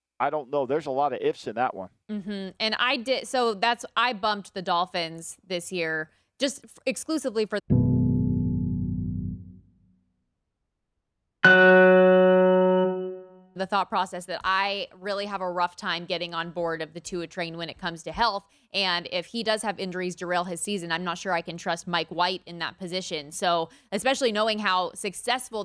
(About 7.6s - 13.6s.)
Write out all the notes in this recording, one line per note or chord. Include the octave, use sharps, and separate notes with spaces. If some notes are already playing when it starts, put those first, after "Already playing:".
G#1 F#2 B2
F#3 F#6